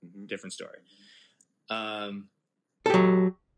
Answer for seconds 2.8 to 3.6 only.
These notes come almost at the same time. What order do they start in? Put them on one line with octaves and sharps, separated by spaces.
A4 G4 F#3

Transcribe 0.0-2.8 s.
different story. Um,